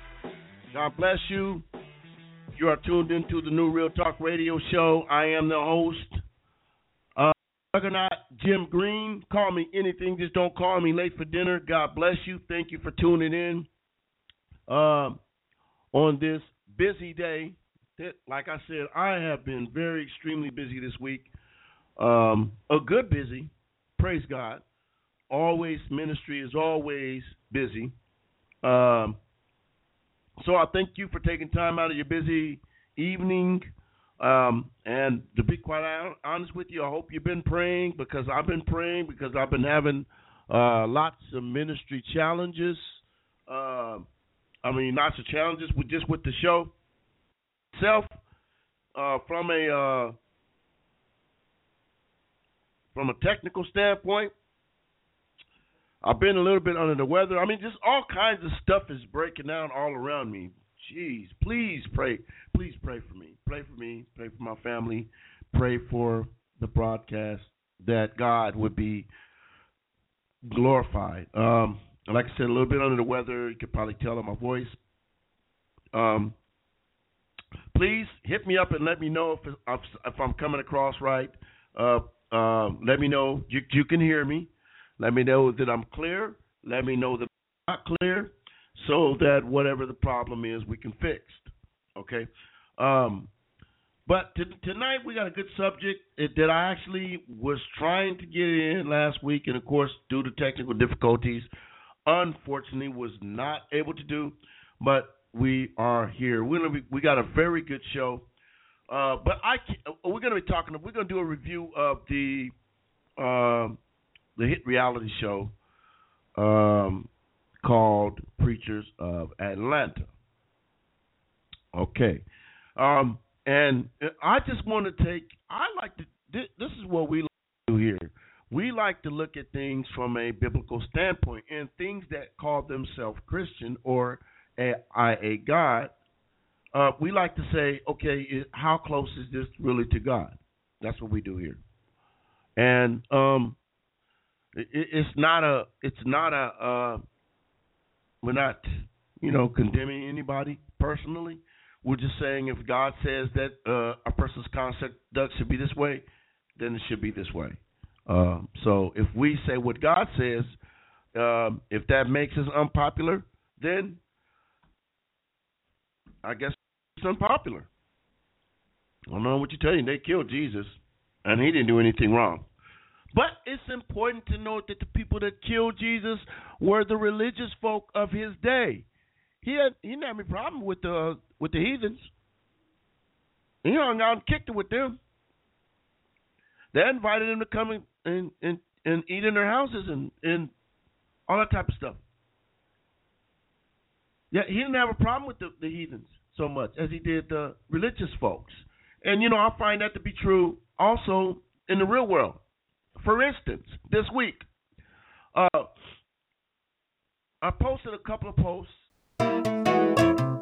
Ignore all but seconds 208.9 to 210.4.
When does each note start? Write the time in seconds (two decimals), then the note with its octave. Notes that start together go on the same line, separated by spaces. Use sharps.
209.20 G3 A#3 E4
209.45 A3
209.66 E3 G#3 F#4
209.97 F2 E4 C#5
210.18 C3